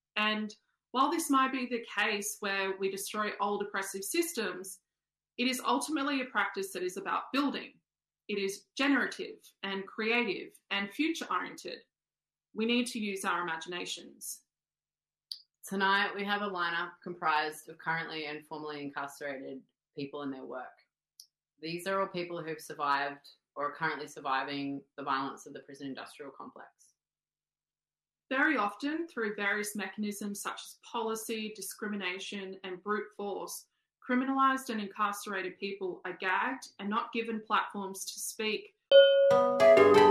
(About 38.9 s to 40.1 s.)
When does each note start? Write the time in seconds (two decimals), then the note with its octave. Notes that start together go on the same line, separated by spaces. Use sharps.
38.92 C#5
39.31 B3
39.60 G#4 D5 E5
39.77 G2 G4 G#4
39.94 G#4 A4 G5 B5